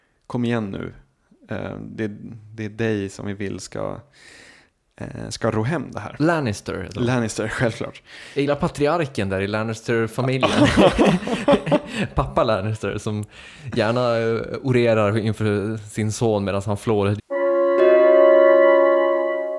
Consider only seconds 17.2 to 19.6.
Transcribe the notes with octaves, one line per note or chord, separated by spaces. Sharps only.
C#4 F4 B5
F#4 C#5 D#5